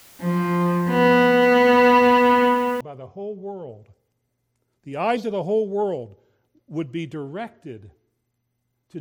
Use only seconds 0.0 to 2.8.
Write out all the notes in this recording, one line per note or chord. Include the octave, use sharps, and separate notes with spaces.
F3
B3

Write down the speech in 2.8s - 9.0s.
by the whole world. The eyes of the whole world would be directed to